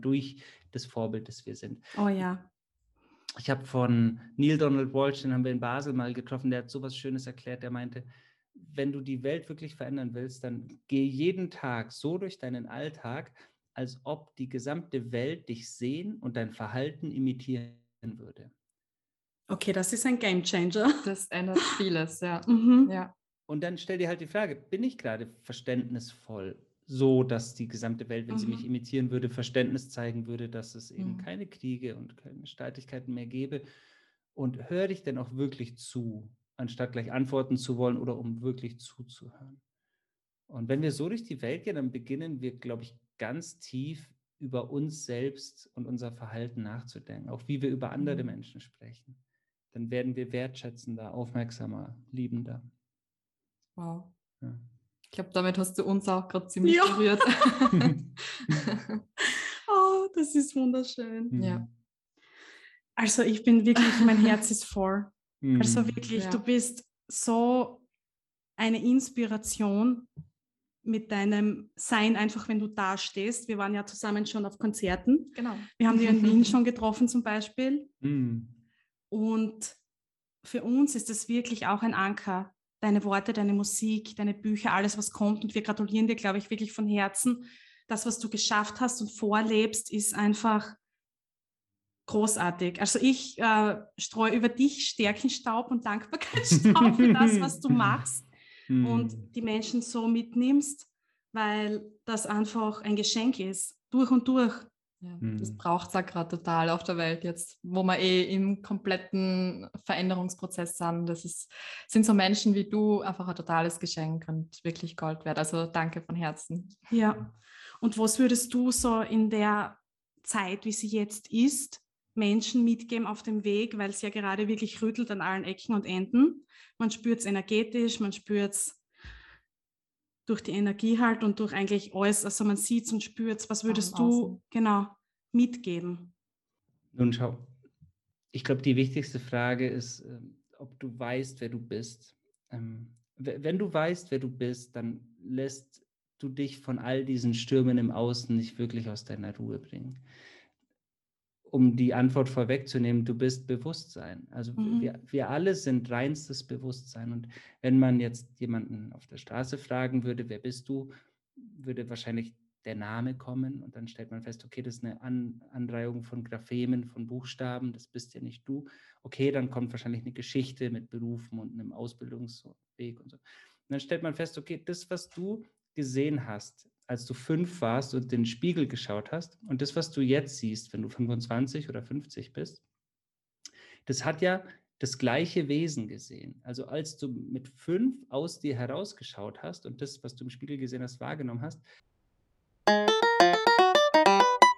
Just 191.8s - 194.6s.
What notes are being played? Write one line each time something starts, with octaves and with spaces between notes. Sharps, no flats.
G#3
A4
A#4
F3
A4
A#4
F#4
D5
D#4
G3
B4
B5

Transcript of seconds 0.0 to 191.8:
durch das Vorbild, das wir sind. Oh ja. Ich habe von Neil Donald Walsh, den haben wir in Basel mal getroffen, der hat so was Schönes erklärt. Der meinte, wenn du die Welt wirklich verändern willst, dann geh jeden Tag so durch deinen Alltag, als ob die gesamte Welt dich sehen und dein Verhalten imitieren würde. Okay, das ist ein Game Changer. Das ändert vieles, ja. Mhm. ja. Und dann stell dir halt die Frage, bin ich gerade verständnisvoll, so dass die gesamte Welt, wenn mhm. sie mich imitieren würde, Verständnis zeigen würde, dass es eben mhm. keine Kriege und keine Streitigkeiten mehr gäbe? Und höre ich denn auch wirklich zu, anstatt gleich antworten zu wollen oder um wirklich zuzuhören? Und wenn wir so durch die Welt gehen, dann beginnen wir, glaube ich, ganz tief über uns selbst und unser Verhalten nachzudenken, auch wie wir über andere mhm. Menschen sprechen. Dann werden wir wertschätzender, aufmerksamer, liebender. Wow. Ja. Ich glaube, damit hast du uns auch gerade ziemlich ja. berührt. oh, das ist wunderschön. Mhm. Ja. Also ich bin wirklich, mein Herz ist voll. Mhm. Also wirklich, ja. du bist so eine Inspiration mit deinem Sein, einfach wenn du da stehst. Wir waren ja zusammen schon auf Konzerten. Genau. Wir haben dich in Wien schon getroffen zum Beispiel. Mhm. Und für uns ist es wirklich auch ein Anker. Deine Worte, deine Musik, deine Bücher, alles, was kommt. Und wir gratulieren dir, glaube ich, wirklich von Herzen. Das, was du geschafft hast und vorlebst, ist einfach großartig. Also ich äh, streue über dich Stärkenstaub und Dankbarkeitsstaub für das, was du machst mhm. und die Menschen so mitnimmst, weil das einfach ein Geschenk ist, durch und durch. Ja, mhm. Das braucht es ja gerade total auf der Welt jetzt, wo wir eh im kompletten Veränderungsprozess sind. Das ist, sind so Menschen wie du einfach ein totales Geschenk und wirklich Gold wert. Also danke von Herzen. Ja. Und was würdest du so in der Zeit, wie sie jetzt ist, Menschen mitgeben auf dem Weg, weil es ja gerade wirklich rüttelt an allen Ecken und Enden. Man spürt es energetisch, man spürt es durch die Energie halt und durch eigentlich alles, also man sieht es und spürt es. Was würdest du genau mitgeben? Nun schau, ich glaube, die wichtigste Frage ist, ähm, ob du weißt, wer du bist. Ähm, wenn du weißt, wer du bist, dann lässt du dich von all diesen Stürmen im Außen nicht wirklich aus deiner Ruhe bringen um die Antwort vorwegzunehmen, du bist Bewusstsein. Also mhm. wir, wir alle sind reinstes Bewusstsein. Und wenn man jetzt jemanden auf der Straße fragen würde, wer bist du, würde wahrscheinlich der Name kommen und dann stellt man fest, okay, das ist eine An Anreihung von Graphemen, von Buchstaben, das bist ja nicht du. Okay, dann kommt wahrscheinlich eine Geschichte mit Berufen und einem Ausbildungsweg und so. Und dann stellt man fest, okay, das, was du gesehen hast, als du fünf warst und den Spiegel geschaut hast und das, was du jetzt siehst, wenn du 25 oder 50 bist, das hat ja das gleiche Wesen gesehen. Also als du mit fünf aus dir herausgeschaut hast und das, was du im Spiegel gesehen hast, wahrgenommen hast,